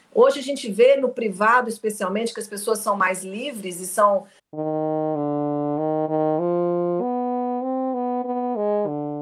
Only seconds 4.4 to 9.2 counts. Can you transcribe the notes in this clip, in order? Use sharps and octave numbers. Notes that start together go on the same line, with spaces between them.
D#3
D3
D#3
D#3
F3
B3
C4
B3
B3
G#3
D3